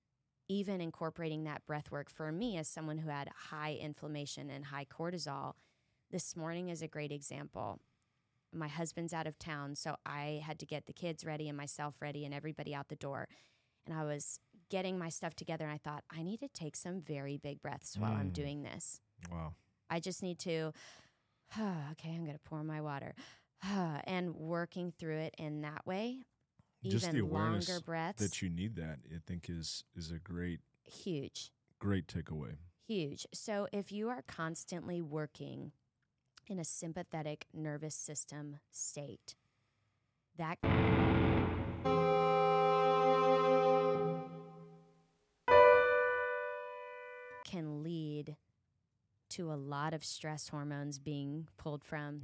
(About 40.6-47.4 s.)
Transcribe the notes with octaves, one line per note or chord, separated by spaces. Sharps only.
F1 B1 A2
E3 C4 G#4 G5
B4 D5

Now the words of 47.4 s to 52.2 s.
can lead to a lot of stress hormones being pulled from.